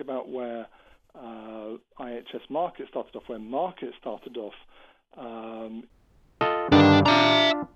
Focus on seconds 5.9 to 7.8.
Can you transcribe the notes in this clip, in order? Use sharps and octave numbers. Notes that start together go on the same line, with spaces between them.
F4 A4 D#5
G2 D3 D#3 D4
D4 F4 E5 A#5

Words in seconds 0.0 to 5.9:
about where IHS Markit started off, where Markit started off um,